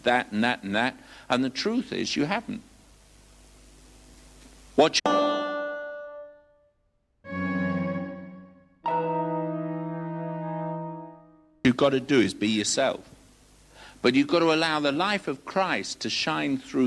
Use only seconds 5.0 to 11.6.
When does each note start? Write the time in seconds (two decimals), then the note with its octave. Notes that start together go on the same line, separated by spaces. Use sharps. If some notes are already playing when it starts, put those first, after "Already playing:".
5.06 D4
7.29 F#2 E3 C4 C#4 C#5
8.86 E3 D#4 B4 E5 A#5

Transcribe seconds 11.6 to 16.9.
you've got to do is be yourself. But you've got to allow the life of Christ to shine through